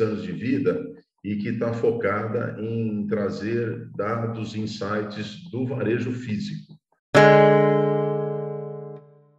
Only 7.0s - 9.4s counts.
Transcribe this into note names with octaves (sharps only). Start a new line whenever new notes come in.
D3 G#3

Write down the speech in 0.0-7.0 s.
anos de vida e que está focada em trazer dados, insights do varejo físico.